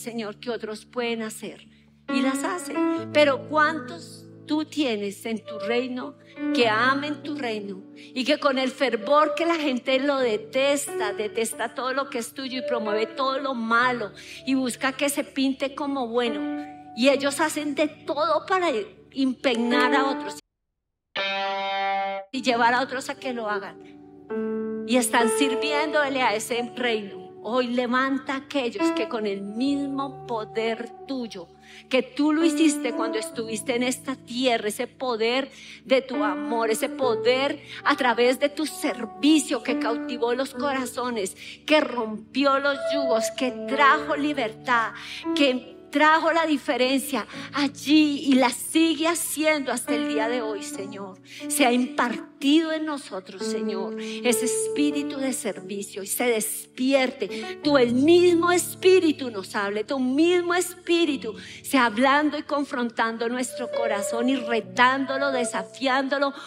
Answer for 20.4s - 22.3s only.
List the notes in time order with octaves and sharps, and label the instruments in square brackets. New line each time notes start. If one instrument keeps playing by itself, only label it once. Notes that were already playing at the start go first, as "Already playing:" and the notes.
[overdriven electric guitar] D5 G5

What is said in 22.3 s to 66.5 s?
y llevar a otros a que lo hagan. Y están sirviéndole a ese reino Hoy levanta a aquellos que con el mismo poder tuyo, que tú lo hiciste cuando estuviste en esta tierra, ese poder de tu amor, ese poder a través de tu servicio que cautivó los corazones, que rompió los yugos, que trajo libertad, que trajo la diferencia allí y la sigue haciendo hasta el día de hoy, Señor. Se ha impartido en nosotros, Señor, ese espíritu de servicio y se despierte. Tú, el mismo espíritu nos hable, tu mismo espíritu, se hablando y confrontando nuestro corazón y retándolo, desafiándolo,